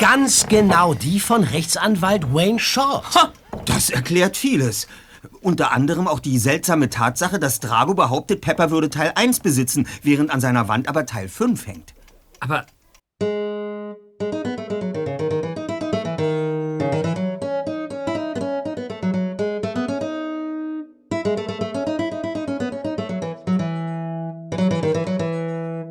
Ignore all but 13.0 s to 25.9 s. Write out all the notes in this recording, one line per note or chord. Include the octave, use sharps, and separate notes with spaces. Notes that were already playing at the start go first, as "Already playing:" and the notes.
G#3
G#3
D#4
B3
A3
G#3
F#3
D#3
C#3
D#3
D#3
E3
D#4
E4
D#4
A3
E3
D#3
C#3
D#3
E3
F#3
C#4
D#4
C#4
E4
D#4
B3
C#4
D#4
B3
A3
F#3
F#3
G#3
A3
B3
C#4
D#4
E4
G#3
A3
A3
A3
C#4
D#4
E4
D#4
E4
D#4
C#4
B3
C#4
D#4
A3
F#3
E3
F#3
E3
E3
F#3
E3
D#3
E3
F#3
E3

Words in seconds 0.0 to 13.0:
Ganz genau die von Rechtsanwalt Wayne Short. Das erklärt vieles. Unter anderem auch die seltsame Tatsache, dass Drago behauptet, Pepper würde Teil 1 besitzen, während an seiner Wand aber Teil 5 hängt. Aber,